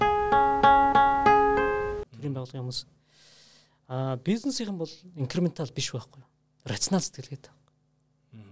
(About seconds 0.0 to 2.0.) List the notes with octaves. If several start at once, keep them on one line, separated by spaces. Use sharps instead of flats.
G#4
C#4
C#4
C#4
G#4
C5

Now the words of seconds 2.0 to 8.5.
Төрийн байгууллагын хүмүүс. Аа бизнесийн бол инкрементал биш байхгүй. Рационал сэтгэлгээтэй.